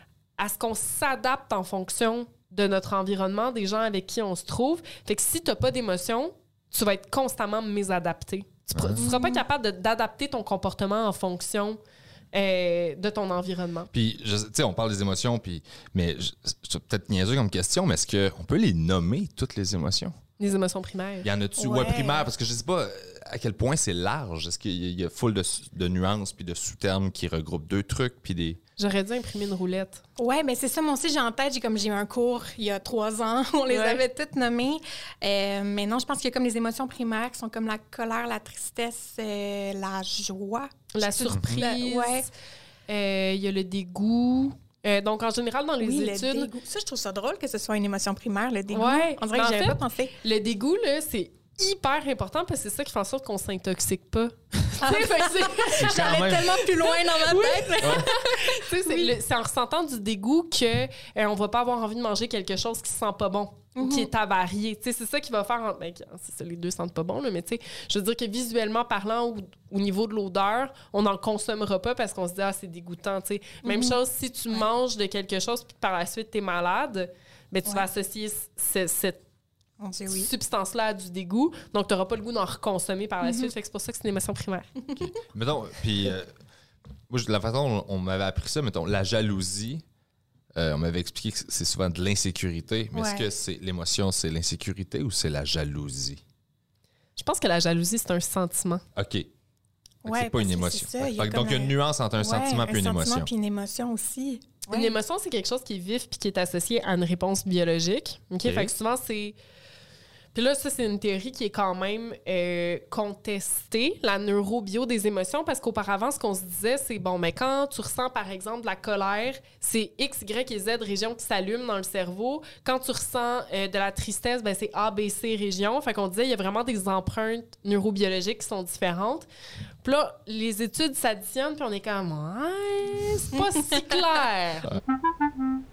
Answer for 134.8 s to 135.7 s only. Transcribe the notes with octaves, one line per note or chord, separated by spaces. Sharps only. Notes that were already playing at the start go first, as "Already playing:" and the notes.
C4
E4
D4
C4